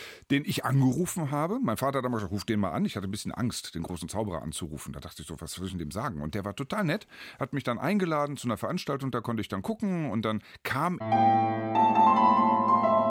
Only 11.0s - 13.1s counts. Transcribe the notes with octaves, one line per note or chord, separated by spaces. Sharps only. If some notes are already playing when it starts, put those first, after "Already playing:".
Already playing: A2
G5
A5
A5
C6
B5
C6
C6
E5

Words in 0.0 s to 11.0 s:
den ich angerufen habe. Mein Vater hat damals gesagt, ruf den mal an. Ich hatte ein bisschen Angst, den großen Zauberer anzurufen. Da dachte ich so, was soll ich denn dem sagen? Und der war total nett, hat mich dann eingeladen zu einer Veranstaltung, da konnte ich dann gucken und dann kam